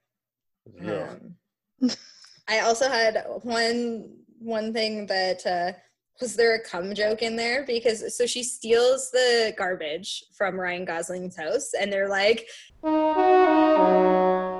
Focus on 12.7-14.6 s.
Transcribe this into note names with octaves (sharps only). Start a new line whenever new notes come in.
D#4
F#4
D#4
F#3